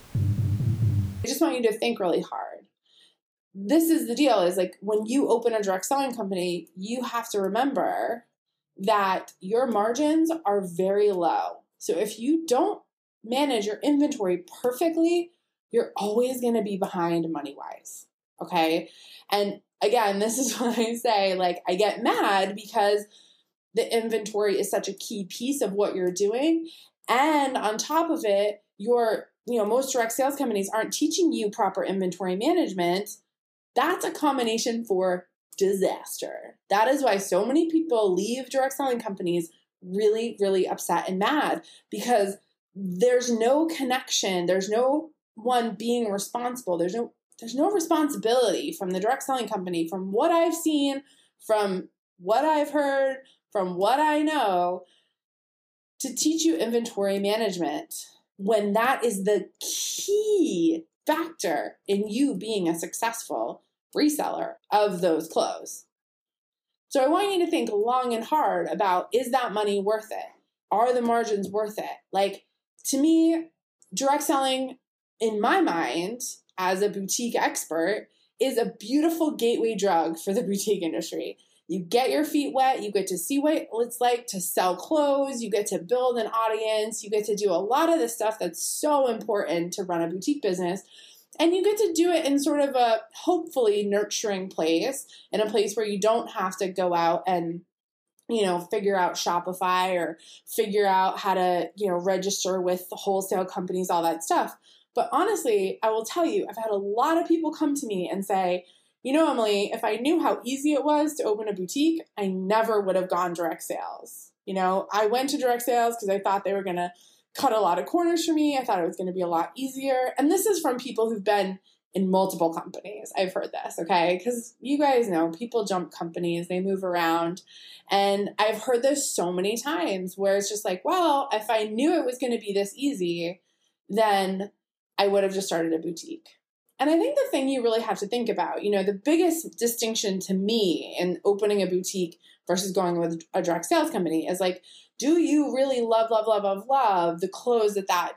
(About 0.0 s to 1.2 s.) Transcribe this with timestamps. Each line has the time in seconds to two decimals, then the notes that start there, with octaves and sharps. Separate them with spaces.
0.15 G2
0.38 G2
0.60 A2
0.82 G2